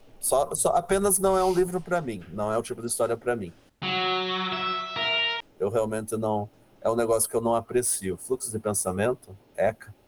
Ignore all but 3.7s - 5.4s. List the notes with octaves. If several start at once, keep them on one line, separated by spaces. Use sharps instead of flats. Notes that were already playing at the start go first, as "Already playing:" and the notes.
F#3
E5
A#4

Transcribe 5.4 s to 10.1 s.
Eu realmente não. É um negócio que eu não aprecio. Fluxo de pensamento, eca.